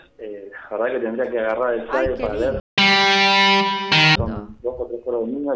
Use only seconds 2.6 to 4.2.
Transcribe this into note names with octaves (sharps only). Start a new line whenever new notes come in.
G3
D#3